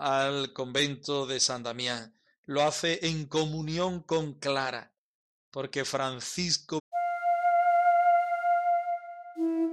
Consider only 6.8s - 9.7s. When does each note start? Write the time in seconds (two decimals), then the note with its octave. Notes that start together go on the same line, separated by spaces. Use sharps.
6.93 F5
9.37 E4